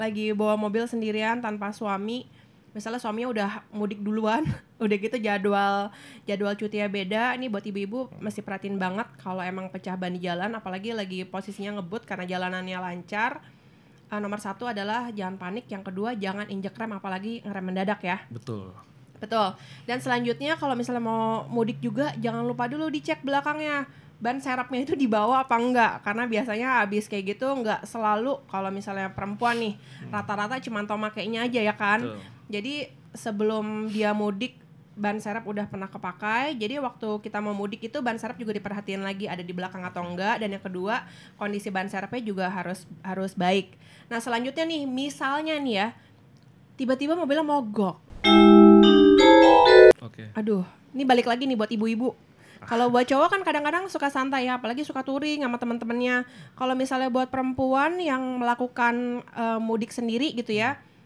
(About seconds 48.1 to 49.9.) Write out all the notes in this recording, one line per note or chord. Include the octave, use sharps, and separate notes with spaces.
G#3 E4 G4 E5 G5 E6
D4 D#4 G4
E4 G#4 C5 C#5 A5 A#5
B4 E5 G5 G#5 A#5 B5
F#4 A4 B4 C5 D#5